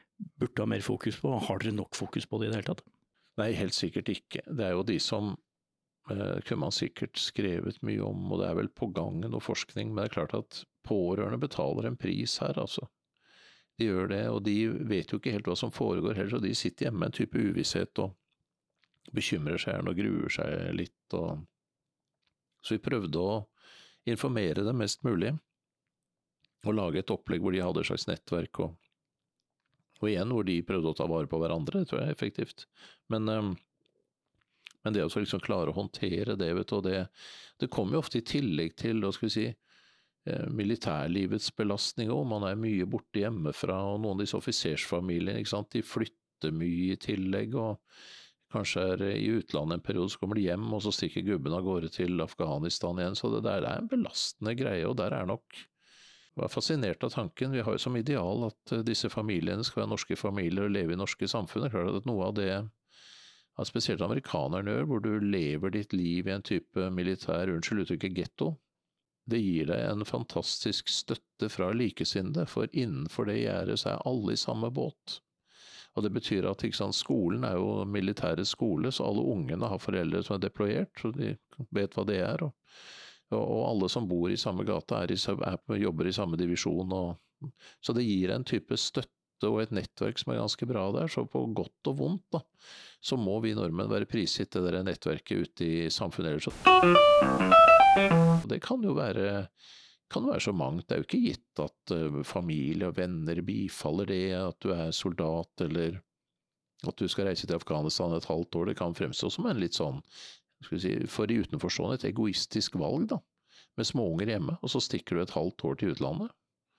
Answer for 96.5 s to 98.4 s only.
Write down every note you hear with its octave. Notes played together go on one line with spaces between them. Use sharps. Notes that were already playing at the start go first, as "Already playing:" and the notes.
F#4
F3
D5
C2
F#2
E5
E5
G5
G3
E3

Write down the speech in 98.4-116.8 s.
Og det kan jo være kan være så mangt. Det er jo ikke gitt at uh, familie og venner bifaller det, at du er soldat eller at du skal reise til Afghanistan et halvt år, det kan fremstå som en litt sånn, skal vi si, for de utenforstående et egoistisk valg, da. Med småunger hjemme, og så stikker du et halvt år til utlandet.